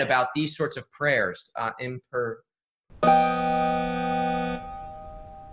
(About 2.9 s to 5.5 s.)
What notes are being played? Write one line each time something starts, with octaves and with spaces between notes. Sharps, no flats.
F3 B3 B4 D#5 G5